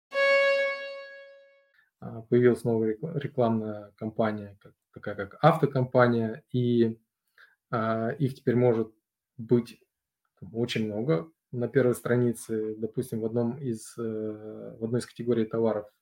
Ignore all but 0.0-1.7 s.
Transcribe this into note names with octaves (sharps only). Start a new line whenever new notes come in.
C#5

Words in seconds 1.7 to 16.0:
появилась новая рекламная компания, как, такая как автокомпания, и а, их теперь может быть очень много, на первой странице, допустим, в, одном из, э, в одной из категорий товаров,